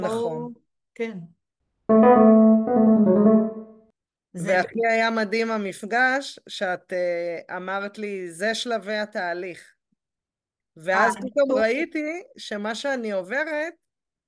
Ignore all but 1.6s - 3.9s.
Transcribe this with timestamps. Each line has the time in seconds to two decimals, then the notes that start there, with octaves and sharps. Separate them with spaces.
1.89 A3
2.03 B3
2.16 A3
2.67 B3
2.76 A3
2.87 A3
2.96 G#3
3.06 F#3
3.16 G#3
3.25 A3